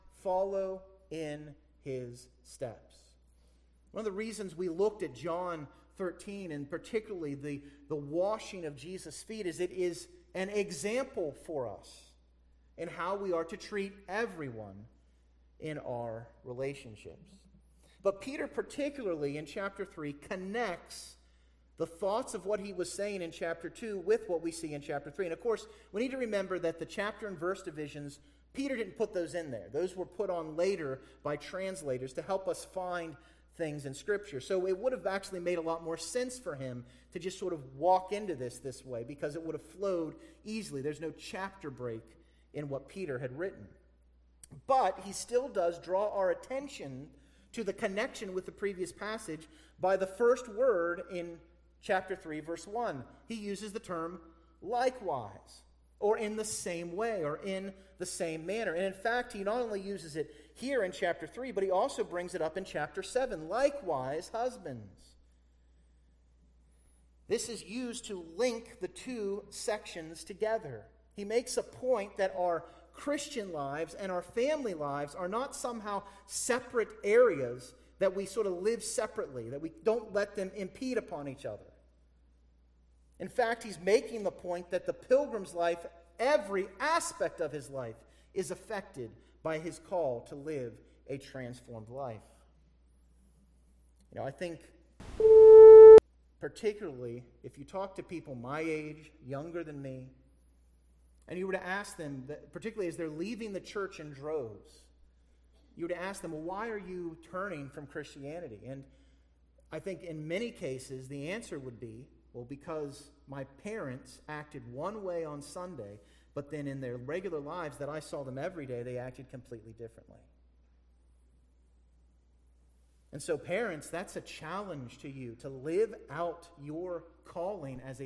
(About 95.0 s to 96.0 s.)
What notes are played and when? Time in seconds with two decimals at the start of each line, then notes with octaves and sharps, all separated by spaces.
95.21 A4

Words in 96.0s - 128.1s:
particularly if you talk to people my age, younger than me, and you were to ask them, that, particularly as they're leaving the church in droves, you were to ask them, well, why are you turning from Christianity? And I think in many cases, the answer would be, well, because my parents acted one way on Sunday, but then in their regular lives that I saw them every day, they acted completely differently. And so, parents, that's a challenge to you to live out your calling as a